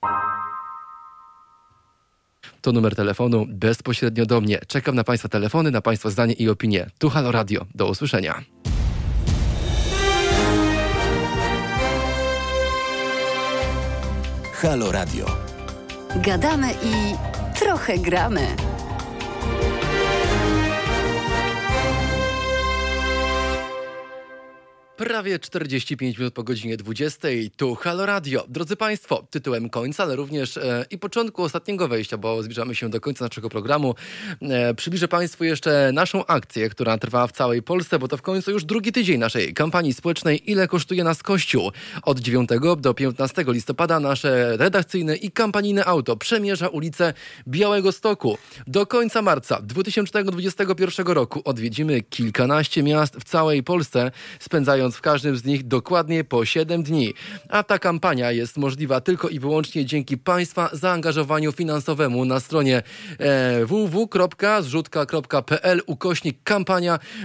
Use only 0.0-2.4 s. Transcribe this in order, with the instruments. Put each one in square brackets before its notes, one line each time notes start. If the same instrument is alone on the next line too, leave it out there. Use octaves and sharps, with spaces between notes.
[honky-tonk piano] A#5 C6 D#6 E6 G6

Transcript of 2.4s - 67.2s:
To numer telefonu bezpośrednio do mnie. Czekam na Państwa telefony, na Państwa zdanie i opinie. Tu Halo Radio. Do usłyszenia. Halo Radio. Gadamy i trochę gramy. Prawie 45 minut po godzinie 20. Tu Halo Radio. Drodzy Państwo, tytułem końca, ale również e, i początku ostatniego wejścia, bo zbliżamy się do końca naszego programu, e, przybliżę Państwu jeszcze naszą akcję, która trwa w całej Polsce, bo to w końcu już drugi tydzień naszej kampanii społecznej Ile kosztuje nas Kościół? Od 9 do 15 listopada nasze redakcyjne i kampanijne auto przemierza ulicę Białego Stoku. Do końca marca 2021 roku odwiedzimy kilkanaście miast w całej Polsce, spędzając w każdym z nich dokładnie po 7 dni. A ta kampania jest możliwa tylko i wyłącznie dzięki Państwa zaangażowaniu finansowemu na stronie e, www.zrzutka.pl ukośnik kampania.